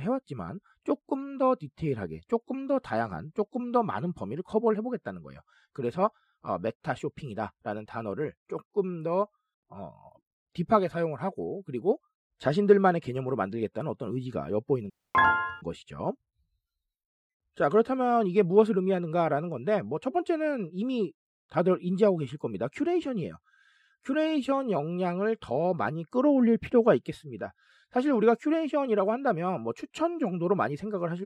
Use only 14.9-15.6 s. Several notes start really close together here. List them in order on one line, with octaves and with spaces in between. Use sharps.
C6 G#6 A5 F6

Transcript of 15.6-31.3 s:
것이죠. 자, 그렇다면 이게 무엇을 의미하는가라는 건데, 뭐, 첫 번째는 이미 다들 인지하고 계실 겁니다. 큐레이션이에요. 큐레이션 역량을 더 많이 끌어올릴 필요가 있겠습니다. 사실 우리가 큐레이션이라고 한다면 뭐 추천 정도로 많이 생각을 하실